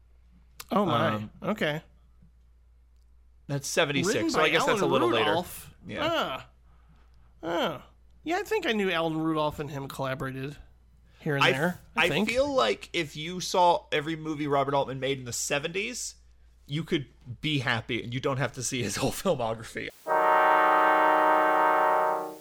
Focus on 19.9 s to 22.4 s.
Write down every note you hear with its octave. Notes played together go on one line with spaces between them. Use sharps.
D#3 F#3 G3 D#4 A4